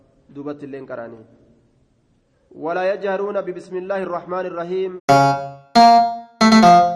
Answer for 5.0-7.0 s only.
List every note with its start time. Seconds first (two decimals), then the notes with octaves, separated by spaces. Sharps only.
5.09 C#3
5.76 A#3
6.41 A3
6.52 A3
6.63 F3